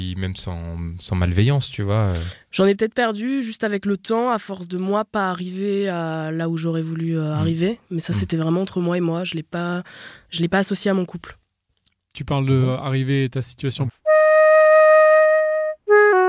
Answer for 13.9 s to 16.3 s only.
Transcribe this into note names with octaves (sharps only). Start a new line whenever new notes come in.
D#5
G#4
F#4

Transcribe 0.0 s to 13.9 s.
même sans, sans malveillance, tu vois. euh. J'en ai peut-être perdu juste avec le temps, à force de moi pas arriver à là où j'aurais voulu euh, arriver. Mais ça, Mm. c'était vraiment entre moi et moi. Je l'ai pas, je l'ai pas associé à mon couple. Tu parles de euh, arriver ta situation Ouais.